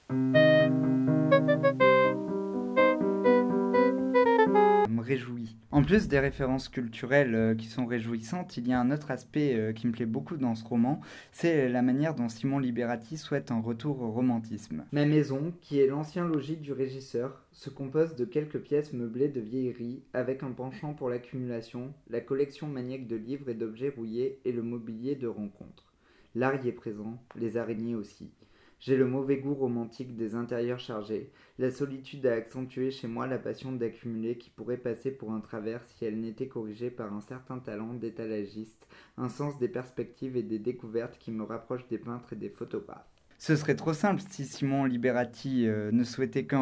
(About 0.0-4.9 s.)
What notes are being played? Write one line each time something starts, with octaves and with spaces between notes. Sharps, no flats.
C3
D#3 D#5
C3
C3
D#3
C3 C#5
D5
C3
C#5
G3 C5
D#4
G3
B3
D#4 C5
G3
B3 B4
G3
C4 B4
C4
B4
C4 A#4
A4
G3
G#4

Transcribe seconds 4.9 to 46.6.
me réjouit. En plus des références culturelles euh, qui sont réjouissantes, il y a un autre aspect euh, qui me plaît beaucoup dans ce roman, c'est la manière dont Simon Liberati souhaite un retour au romantisme. Ma maison, qui est l'ancien logis du régisseur, se compose de quelques pièces meublées de vieilleries, avec un penchant pour l'accumulation, la collection maniaque de livres et d'objets rouillés et le mobilier de rencontre. L'art y est présent, les araignées aussi. J'ai le mauvais goût romantique des intérieurs chargés. La solitude a accentué chez moi la passion d'accumuler qui pourrait passer pour un travers si elle n'était corrigée par un certain talent d'étalagiste, un sens des perspectives et des découvertes qui me rapproche des peintres et des photographes. Ce serait trop simple si Simon Liberati euh, ne souhaitait qu'un